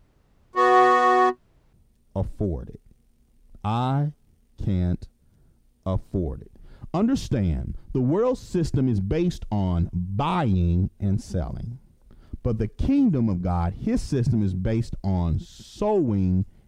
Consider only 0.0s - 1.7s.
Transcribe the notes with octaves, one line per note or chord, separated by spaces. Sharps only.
B3 F#4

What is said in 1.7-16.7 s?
afford it? I can't afford it. Understand, the world system is based on buying and selling. But the kingdom of God, his system is based on sowing